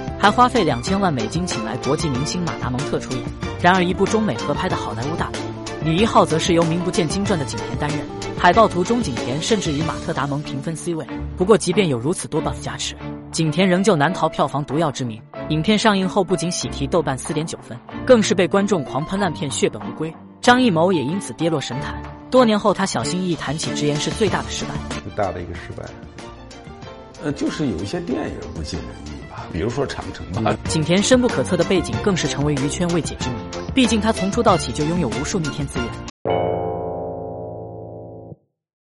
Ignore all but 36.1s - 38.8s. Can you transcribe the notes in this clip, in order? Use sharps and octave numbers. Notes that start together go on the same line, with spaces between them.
A1 F2 F#5